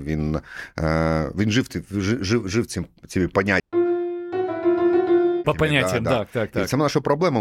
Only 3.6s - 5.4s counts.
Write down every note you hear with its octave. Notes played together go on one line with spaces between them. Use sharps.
F4
F#4
E4
F4
F4
F#4
F4